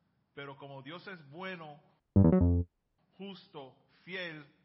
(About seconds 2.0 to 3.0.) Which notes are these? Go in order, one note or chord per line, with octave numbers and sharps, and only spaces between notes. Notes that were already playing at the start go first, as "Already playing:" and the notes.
G2
E2
F#3
F2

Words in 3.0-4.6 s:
justo, fiel